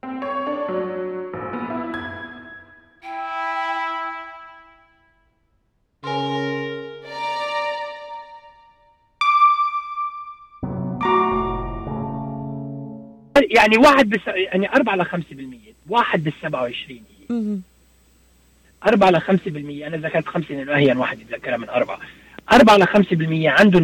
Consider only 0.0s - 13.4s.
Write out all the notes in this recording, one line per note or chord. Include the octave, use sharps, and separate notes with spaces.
C4
C#5
D4
F#3
A#1
B3
E4
G#6
E4 G5
C#3 A#4 G#5 C6
D5 A#5
D6
C3 F#3 B3
A3 F#4 A#5 D6
F1 A2
C#3 A3